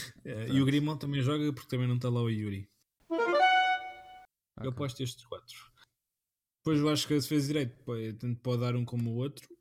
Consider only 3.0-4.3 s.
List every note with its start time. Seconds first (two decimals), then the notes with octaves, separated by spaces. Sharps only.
3.11 E4
3.19 A#4
3.26 F4
3.33 D5
3.40 F#5